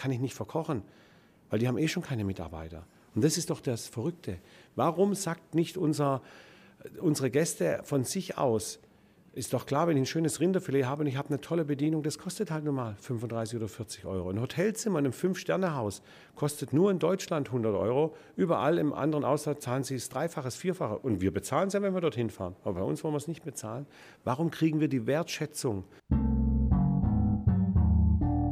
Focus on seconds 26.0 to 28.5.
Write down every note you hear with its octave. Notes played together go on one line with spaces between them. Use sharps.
C2 A3 A#3 C4
G1 C#3 F#3 A#3
D#1 D2 G#2 B3
G2 F#3 G3
D#2 G#2 F3
D#1 D4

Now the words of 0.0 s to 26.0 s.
kann ich nicht verkochen. Weil die haben eh schon keine Mitarbeiter. Und das ist doch das Verrückte. Warum sagt nicht unser, unsere Gäste von sich aus, ist doch klar, wenn ich ein schönes Rinderfilet habe und ich habe eine tolle Bedienung, das kostet halt nur mal 35 oder 40 Euro. Ein Hotelzimmer in einem Fünf-Sterne-Haus kostet nur in Deutschland 100 Euro. Überall im anderen Ausland zahlen sie es dreifaches, vierfache. Und wir bezahlen es ja, wenn wir dorthin fahren. Aber bei uns wollen wir es nicht bezahlen. Warum kriegen wir die Wertschätzung